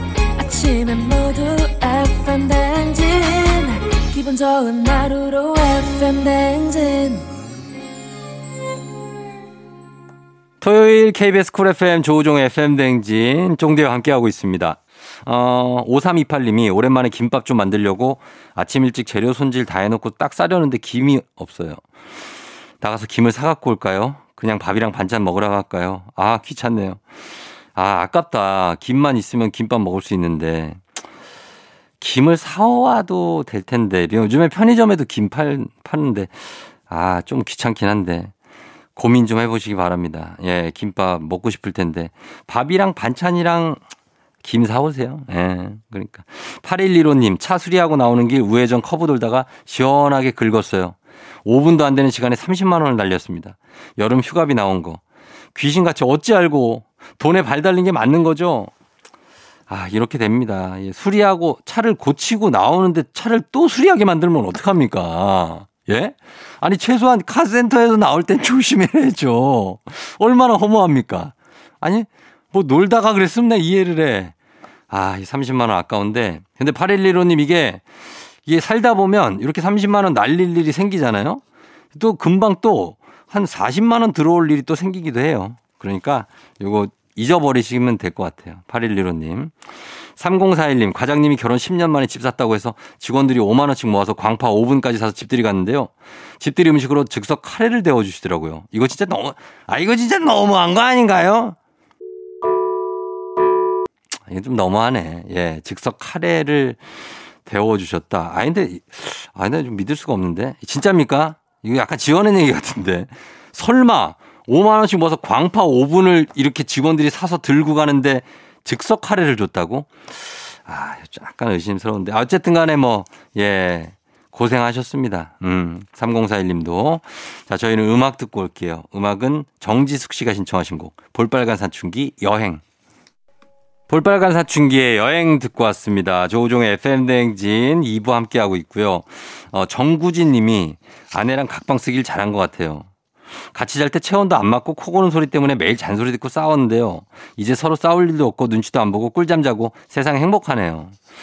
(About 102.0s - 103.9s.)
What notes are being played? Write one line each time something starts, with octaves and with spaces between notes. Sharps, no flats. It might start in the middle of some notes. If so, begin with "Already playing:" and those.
Already playing: F#4 A4
F#4 A4 E5 B5 D6
F#4 A4 E5 B5 D6